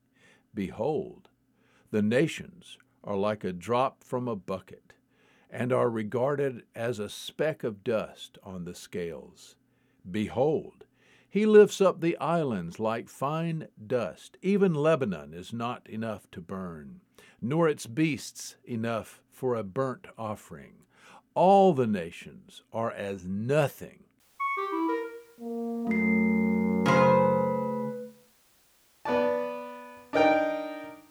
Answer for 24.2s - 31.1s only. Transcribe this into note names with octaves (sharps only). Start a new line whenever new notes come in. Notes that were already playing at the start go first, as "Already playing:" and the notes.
C#6
G4
E4
A#4
A#3
F#2 A3 C7
C#3 B4 C5
B3 B4 D5 A5
D4 D#4 A#4 G5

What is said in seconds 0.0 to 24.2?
Behold, the nations are like a drop from a bucket, and are regarded as a speck of dust on the scales. Behold, he lifts up the islands like fine dust. Even Lebanon is not enough to burn, nor its beasts enough for a burnt offering. All the nations are as nothing